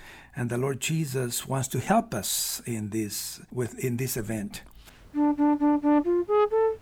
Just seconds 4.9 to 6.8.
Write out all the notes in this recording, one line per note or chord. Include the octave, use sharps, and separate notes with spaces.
D4
D4
D4
D4
F4
G#4
A4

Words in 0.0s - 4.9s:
And the Lord Jesus wants to help us in this with in this event.